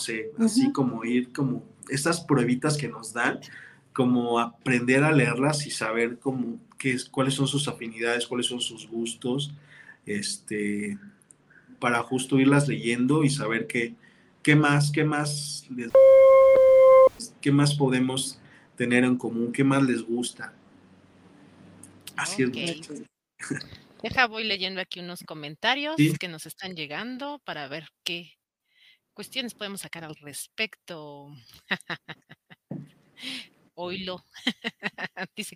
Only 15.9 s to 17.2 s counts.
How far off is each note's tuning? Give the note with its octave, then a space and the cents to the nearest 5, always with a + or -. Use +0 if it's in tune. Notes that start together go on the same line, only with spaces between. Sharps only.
C5 +35
C5 +5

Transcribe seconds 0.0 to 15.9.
sé, así como ir como estas pruebitas que nos dan, como aprender a leerlas y saber cómo, qué es, cuáles son sus afinidades, cuáles son sus gustos, este, para justo irlas leyendo y saber qué, qué más, qué más,